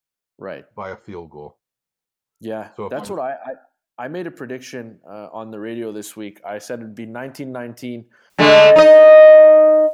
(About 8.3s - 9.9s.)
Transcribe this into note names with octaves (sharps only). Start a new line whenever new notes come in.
D3 G#3 A3
D#4 D#5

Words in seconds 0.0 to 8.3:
right, by a field goal. Yeah, so that's what I, I, I made a prediction uh, on the radio this week. I said it'd be 1919